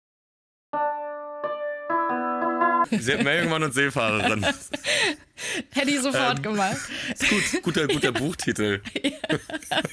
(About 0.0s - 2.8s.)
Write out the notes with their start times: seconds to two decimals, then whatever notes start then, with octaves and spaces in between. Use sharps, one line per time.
0.73 D4
1.44 D5
1.90 E4
2.09 B3
2.41 E4
2.61 E4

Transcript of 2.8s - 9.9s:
Meerjungmann und Seefahrerin. Hätte ich sofort ähm, gemacht. Gut, guter, guter Buchtitel.